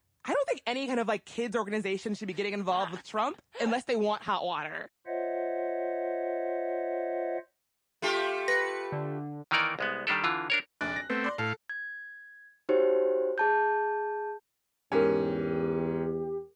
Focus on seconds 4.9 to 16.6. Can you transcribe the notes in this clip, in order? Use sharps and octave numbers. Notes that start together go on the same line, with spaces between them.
F4 C5 C#5 D#5 E5 F#5
A3 F4 G4
B4 A#6 C#7
D3
D#3 E3 A#3 D#4 A#4 D5
C2 G#3 B3
D#3 G3 D4 G4 A4
D3 E3 F4
D4 A#4 C#5
F1 A#1 D5 F#6
A#6
A3 B3 C4
D5 C6
A2 A4 F5
G#6
D#4 F#4 G4 C5 C#5
G#4 A5 G6
E2 G#2 C#4 G4 A#4 G#5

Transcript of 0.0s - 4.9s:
I don't think any kind of like kids organization should be getting involved with Trump unless they want hot water.